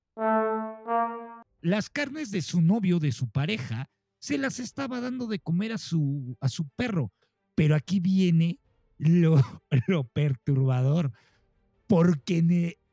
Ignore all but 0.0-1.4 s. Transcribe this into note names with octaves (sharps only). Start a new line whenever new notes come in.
A3
A#3